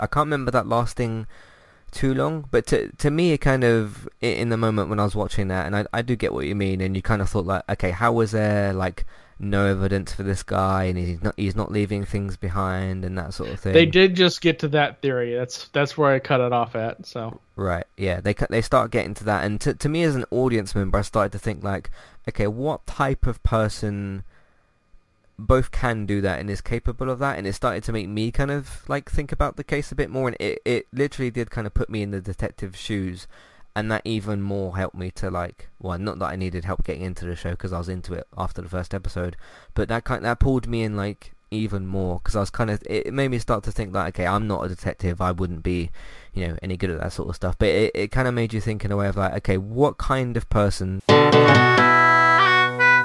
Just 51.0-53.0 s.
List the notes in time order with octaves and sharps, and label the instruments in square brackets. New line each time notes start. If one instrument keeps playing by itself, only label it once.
[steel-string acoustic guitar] B2 D3
B2 D3
[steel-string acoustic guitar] C#3 [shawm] F#4
[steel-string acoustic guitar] B2
[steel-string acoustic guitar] B2 [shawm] E4
[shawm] G4
F#4
B4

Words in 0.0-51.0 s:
I can't remember that lasting too long, but to to me, it kind of in the moment when I was watching that, and I I do get what you mean, and you kind of thought like, okay, how was there like no evidence for this guy, and he's not he's not leaving things behind, and that sort of thing. They did just get to that theory. That's that's where I cut it off at. So Right. Yeah. They they start getting to that, and to to me as an audience member, I started to think like, okay, what type of person both can do that and is capable of that, and it started to make me kind of like think about the case a bit more, and it it literally did kind of put me in the detective's shoes, and that even more helped me to like, well, not that I needed help getting into the show because I was into it after the first episode, but that kind that pulled me in like even more because I was kind of it made me start to think like, okay, I'm not a detective, I wouldn't be you know, any good at that sort of stuff. But it, it kind of made you think in a way of like, okay, what kind of person?